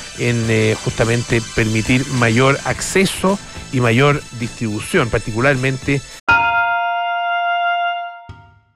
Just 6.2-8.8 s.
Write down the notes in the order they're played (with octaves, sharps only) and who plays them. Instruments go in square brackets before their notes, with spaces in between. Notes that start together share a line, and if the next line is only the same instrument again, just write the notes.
[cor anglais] F5 [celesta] A#5 D#7 [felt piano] F6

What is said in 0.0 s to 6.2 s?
en eh, justamente permitir mayor acceso y mayor distribución, particularmente